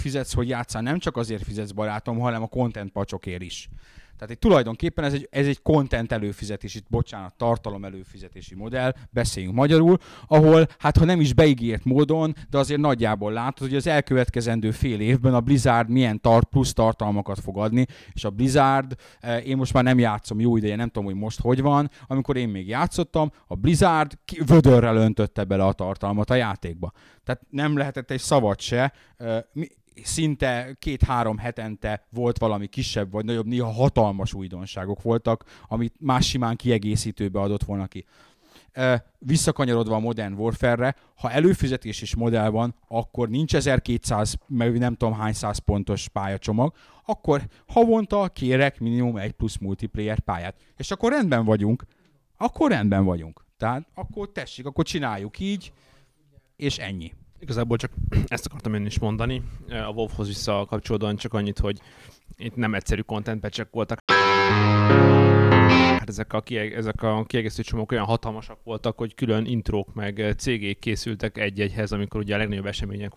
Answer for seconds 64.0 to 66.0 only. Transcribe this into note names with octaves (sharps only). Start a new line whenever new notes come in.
G4 B4 E6 G6 G#6
G#2
C#3 F3
F2
C4 G4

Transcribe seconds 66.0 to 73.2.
hát ezek a, kieg- ezek a kiegészítő csomók olyan hatalmasak voltak, hogy külön intrók meg cégék készültek egy-egyhez, amikor ugye a legnagyobb események